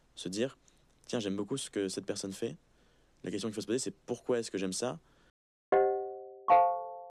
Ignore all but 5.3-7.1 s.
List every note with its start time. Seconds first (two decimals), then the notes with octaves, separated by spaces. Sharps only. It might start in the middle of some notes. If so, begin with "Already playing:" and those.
5.72 G4 C5 D#5 F#5
6.48 A4 C5 F5 A5 C#6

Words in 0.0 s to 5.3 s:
se dire, tiens, j'aime beaucoup ce que cette personne fait. La question qu'il faut se poser, c'est pourquoi est-ce que j'aime ça?